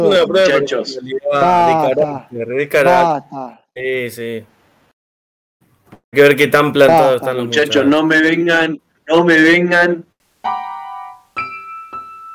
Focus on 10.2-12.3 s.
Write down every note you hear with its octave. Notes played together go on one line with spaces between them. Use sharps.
F#5 G5 A#5 B5 D6
E6 D7 E7
E6